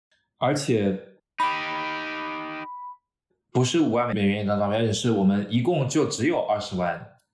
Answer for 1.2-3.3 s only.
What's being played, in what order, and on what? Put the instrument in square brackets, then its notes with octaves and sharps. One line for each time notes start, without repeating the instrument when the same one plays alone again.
[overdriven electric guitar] D#4 G4 [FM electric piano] B5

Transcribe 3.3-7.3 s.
不是五万美元一张照片，而且是我们一共就只有二十万